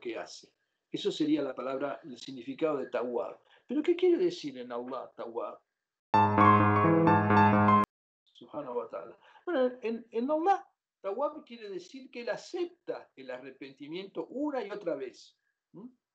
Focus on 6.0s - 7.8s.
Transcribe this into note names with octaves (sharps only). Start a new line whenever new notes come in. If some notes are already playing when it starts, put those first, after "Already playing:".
G#2 A5
G#2 C#6
C6
G#2
C#6
E3
G#2 A5
G#2
A5
G#2
C6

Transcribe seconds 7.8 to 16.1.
Subhanahu wa ta'ala. Bueno, en, en Allah Tawab quiere decir que él acepta el arrepentimiento una y otra vez.